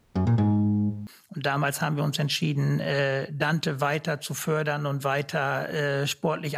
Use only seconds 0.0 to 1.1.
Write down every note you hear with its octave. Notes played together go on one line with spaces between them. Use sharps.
F#2
A#2
G#2